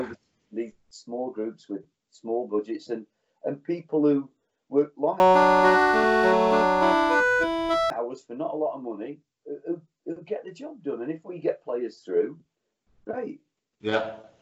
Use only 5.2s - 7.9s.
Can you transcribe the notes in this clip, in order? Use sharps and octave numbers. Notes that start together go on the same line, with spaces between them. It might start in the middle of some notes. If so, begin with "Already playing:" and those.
Already playing: F#3
D4
F#4
A3
F#3
D4
E4
B4
E4
E5